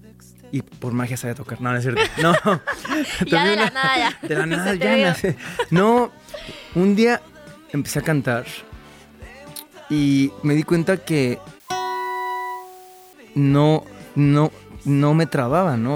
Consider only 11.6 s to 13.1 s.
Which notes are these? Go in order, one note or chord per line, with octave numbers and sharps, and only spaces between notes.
F#4 B5